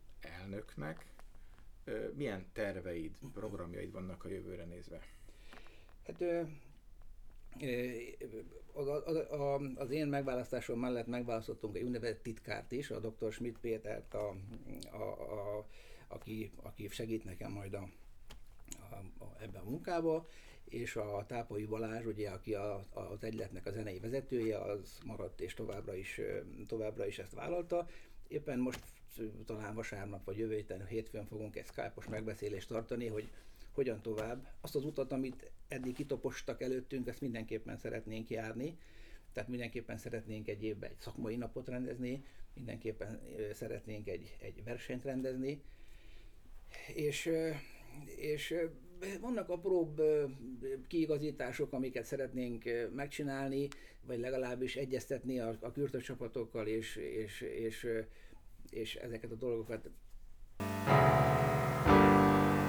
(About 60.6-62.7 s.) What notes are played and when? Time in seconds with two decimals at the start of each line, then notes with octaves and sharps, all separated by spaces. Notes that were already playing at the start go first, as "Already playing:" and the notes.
Already playing: G2 A3
60.87 E1 D2 C#3
61.86 G1 G2 D3 G3 A#3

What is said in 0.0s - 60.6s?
elnöknek. Ö, milyen terveid, programjaid vannak a jövőre nézve? Hát ö, az én megválasztásom mellett megválasztottunk egy úgynevezett titkárt is, a dr. Schmidt Pétert, a, a, a, aki, aki segít nekem majd a, a, a, ebben a munkába, és a Tápai Balázs, ugye, aki a, az egyletnek a zenei vezetője, az maradt és továbbra is, továbbra is ezt vállalta. Éppen most talán vasárnap vagy jövő héten, hétfőn fogunk egy Skype-os megbeszélést tartani, hogy hogyan tovább. Azt az utat, amit eddig kitopostak előttünk, ezt mindenképpen szeretnénk járni. Tehát mindenképpen szeretnénk egy évben egy szakmai napot rendezni, mindenképpen szeretnénk egy, egy versenyt rendezni, és, és vannak apróbb kiigazítások, amiket szeretnénk megcsinálni, vagy legalábbis egyeztetni a, a kürtös csapatokkal, és, és, és, és ezeket a dolgokat